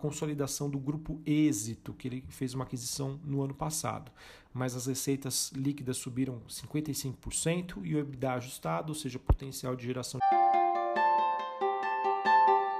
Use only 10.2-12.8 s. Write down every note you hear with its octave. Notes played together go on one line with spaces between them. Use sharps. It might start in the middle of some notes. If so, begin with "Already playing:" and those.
Already playing: D5 G5
F4
F4
D5
C5 A5
C5
C5
G4
C5 A5
G4
C5 A5
G4